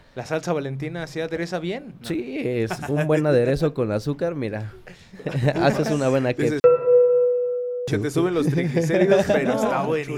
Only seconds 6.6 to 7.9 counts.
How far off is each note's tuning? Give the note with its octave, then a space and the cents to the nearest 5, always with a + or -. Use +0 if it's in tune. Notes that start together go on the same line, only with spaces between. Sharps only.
B4 -5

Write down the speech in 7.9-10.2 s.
Se te suben los triglicéridos, pero está buenísimo.